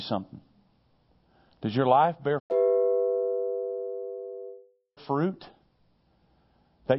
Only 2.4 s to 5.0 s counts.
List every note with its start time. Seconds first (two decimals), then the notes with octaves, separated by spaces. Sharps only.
2.50 G4 B4 E5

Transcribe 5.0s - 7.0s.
fruit? that